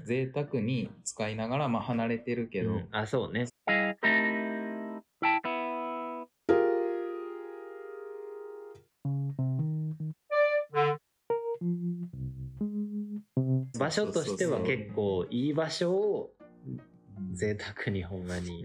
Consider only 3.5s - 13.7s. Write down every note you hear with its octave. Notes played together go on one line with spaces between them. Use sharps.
G3 E4 G#4 D#5 F5
A3 C4 D#4 E4 G4 A#4
E4 G5 A5
B3 E4
F4 G4 G#4 A#4
C#3
C3
D#3
D#3
D5
D3
A#4
F3
C2
G#3
C3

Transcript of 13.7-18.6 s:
場所としては結構いい場所をうん贅沢にほんまに。